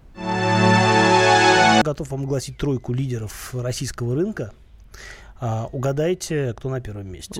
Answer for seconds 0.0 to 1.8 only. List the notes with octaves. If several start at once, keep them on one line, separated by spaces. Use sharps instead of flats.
A2 F#3 A5
G#5
F#5
A2 E3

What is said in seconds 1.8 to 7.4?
готов вам огласить тройку лидеров российского рынка. А, угадайте, кто на первом месте?